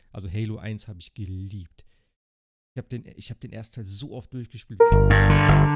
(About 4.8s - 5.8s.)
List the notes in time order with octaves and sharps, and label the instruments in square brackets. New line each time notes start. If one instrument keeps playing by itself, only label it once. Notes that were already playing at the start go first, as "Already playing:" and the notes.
Already playing: [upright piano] A#4
[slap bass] G1
G2
D3
G1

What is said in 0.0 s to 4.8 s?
Also Halo 1 habe ich geliebt. Ich habe den, hab den ersten Teil so oft durchgespielt.